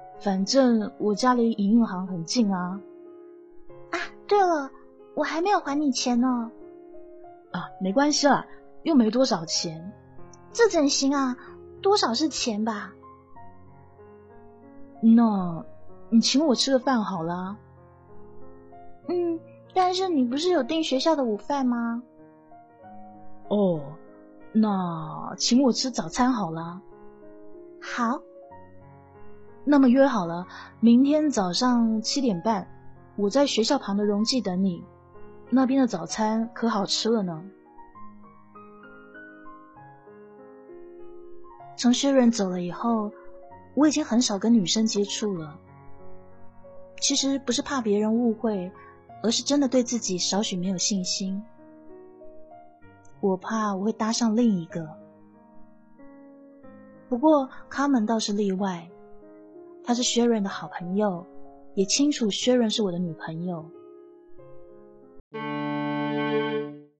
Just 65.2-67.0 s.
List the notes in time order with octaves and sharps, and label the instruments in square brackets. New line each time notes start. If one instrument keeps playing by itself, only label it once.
[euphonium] D3 [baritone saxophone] A3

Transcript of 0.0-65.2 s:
反正我家离影印行很近啊。啊，对了，我还没有还你钱呢。啊，没关系啦，又没多少钱。这怎行啊？多少是钱吧？那，你请我吃个饭好啦。嗯，但是你不是有订学校的午饭吗？哦，那请我吃早餐好了。好，那么约好了，明天早上七点半，我在学校旁的荣记等你。那边的早餐可好吃了呢。从薛润走了以后。我已经很少跟女生接触了。其实不是怕别人误会，而是真的对自己少许没有信心。我怕我会搭上另一个。不过卡门倒是例外，他是薛润的好朋友，也清楚薛润是我的女朋友。